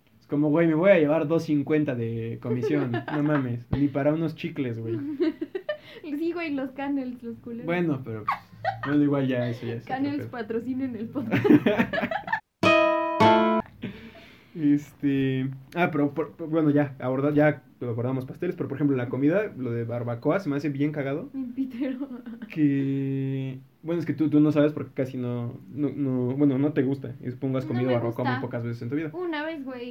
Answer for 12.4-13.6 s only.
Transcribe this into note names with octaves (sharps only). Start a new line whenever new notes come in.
E4 D#5
A3 E4 F4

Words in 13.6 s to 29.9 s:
Este. Ah, pero por- bueno, ya, abordar, ya abordamos pasteles, pero por ejemplo, la comida, lo de barbacoa, se me hace bien cagado. Pitero. Que. Bueno, es que tú, tú no sabes porque casi no, no, no. Bueno, no te gusta. Y supongo has comido barbacoa muy pocas veces en tu vida. Una vez, güey.